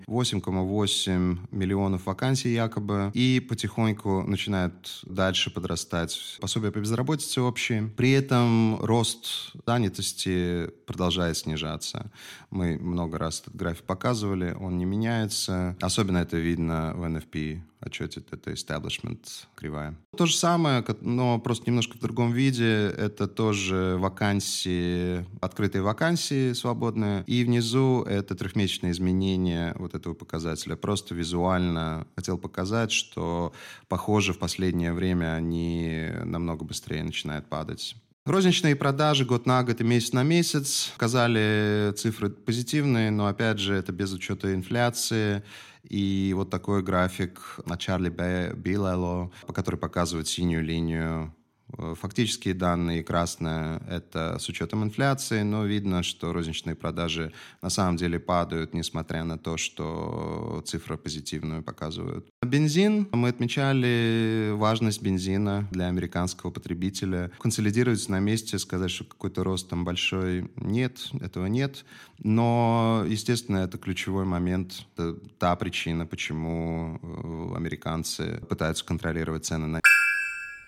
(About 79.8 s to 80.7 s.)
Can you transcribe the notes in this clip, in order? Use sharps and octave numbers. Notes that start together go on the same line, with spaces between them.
F6 G6 G#6 D7 E7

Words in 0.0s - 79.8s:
8,8 миллионов вакансий якобы. И потихоньку начинает дальше подрастать пособия по безработице общие. При этом рост занятости продолжает снижаться. Мы много раз этот график показывали, он не меняется. Особенно это видно в NFP отчете, это establishment кривая. То же самое, но просто немножко в другом виде. Это тоже вакансии, открытые вакансии свободные. И внизу это трехмесячное изменение вот этого показателя. Просто визуально хотел показать, что, похоже, в последнее время они намного быстрее начинают падать. Розничные продажи год на год и месяц на месяц показали цифры позитивные, но опять же это без учета инфляции. И вот такой график на Чарли по который показывает синюю линию фактические данные красное– это с учетом инфляции, но видно, что розничные продажи на самом деле падают, несмотря на то, что цифры позитивную показывают. Бензин. Мы отмечали важность бензина для американского потребителя. Консолидироваться на месте, сказать, что какой-то рост там большой– нет, этого нет. Но, естественно, это ключевой момент, это та причина, почему э, американцы пытаются контролировать цены на